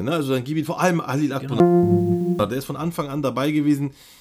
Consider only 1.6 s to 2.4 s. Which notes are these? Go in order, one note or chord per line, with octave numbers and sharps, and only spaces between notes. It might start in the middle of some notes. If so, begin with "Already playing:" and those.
Already playing: F3 F4
G#2 F#3
F#3